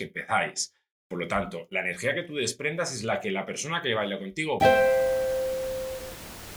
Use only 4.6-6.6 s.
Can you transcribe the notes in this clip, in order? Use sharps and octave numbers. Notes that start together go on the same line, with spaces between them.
C5 D5 E5 G5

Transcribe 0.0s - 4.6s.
que empezáis. Por lo tanto, la energía que tú desprendas es la que la persona que baila contigo